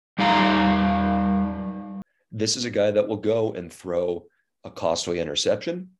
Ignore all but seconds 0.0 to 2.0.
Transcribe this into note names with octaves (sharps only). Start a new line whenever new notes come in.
G3 D#4 F5 A#5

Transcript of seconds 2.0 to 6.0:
this is a guy that will go and throw a costly interception.